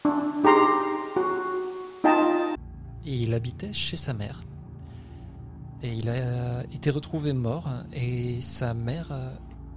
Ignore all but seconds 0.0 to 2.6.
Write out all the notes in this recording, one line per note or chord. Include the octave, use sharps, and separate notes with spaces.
D4
D#4 G4 G#4 A#5 C6
F#4
D#4 F4 D#5 G5 A5 A#5